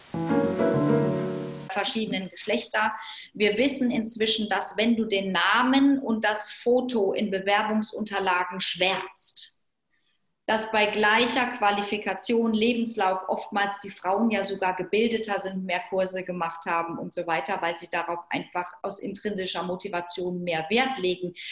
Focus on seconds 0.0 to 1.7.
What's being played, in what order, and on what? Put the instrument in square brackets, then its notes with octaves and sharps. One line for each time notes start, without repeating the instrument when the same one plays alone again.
[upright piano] E3
A#3 C#4
F#3
A#3 E4 B4
D3
A#3 E4 A#4
F#3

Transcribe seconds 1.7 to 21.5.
verschiedenen Geschlechter. Wir wissen inzwischen, dass wenn du den Namen und das Foto in Bewerbungsunterlagen schwärzt, dass bei gleicher Qualifikation, Lebenslauf oftmals die Frauen ja sogar gebildeter sind, mehr Kurse gemacht haben und so weiter, weil sie darauf einfach aus intrinsischer Motivation mehr Wert legen.